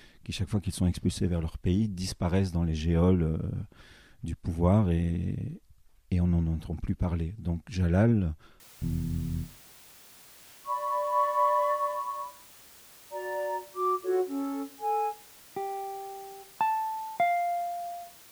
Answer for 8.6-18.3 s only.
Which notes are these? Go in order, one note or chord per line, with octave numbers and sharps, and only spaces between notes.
F1 E2
D5 B5 C#6
F#4 D5 A#5
F#4 D6
F4 F#4 A4 C#5
C#4 A4
A4 G#5
G4
A5
F5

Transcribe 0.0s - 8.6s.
qui chaque fois qu'ils sont expulsés vers leur pays disparaissent dans les géoles du pouvoir et, et on n'en entend plus parler. Donc Jalal